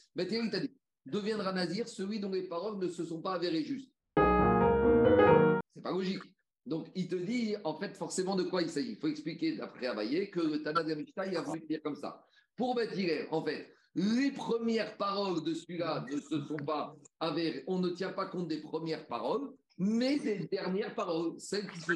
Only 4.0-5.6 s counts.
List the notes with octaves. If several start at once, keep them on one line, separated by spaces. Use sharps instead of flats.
B1 G#4
A#2 F#3
C#2 A#4
B2 A#3 D#4
G#2 B4
G#4
D#3 F#3 A#3 A#4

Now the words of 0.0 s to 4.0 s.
Beth il t'a dit, deviendra nazir celui dont les paroles ne se sont pas avérées justes.